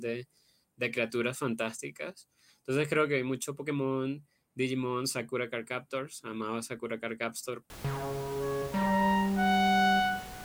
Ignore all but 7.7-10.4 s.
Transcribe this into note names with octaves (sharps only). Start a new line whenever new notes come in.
C#3
C#5
G3 A#5
F#5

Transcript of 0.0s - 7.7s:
de, de criaturas fantásticas. Entonces creo que hay mucho Pokémon, Digimon, Sakura Card Captors, amaba Sakura Card Captor